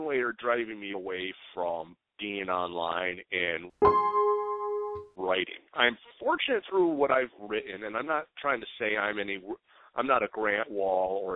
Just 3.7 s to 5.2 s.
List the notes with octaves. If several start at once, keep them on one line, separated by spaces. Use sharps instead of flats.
G#4 C6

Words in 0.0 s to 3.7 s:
way are driving me away from being online and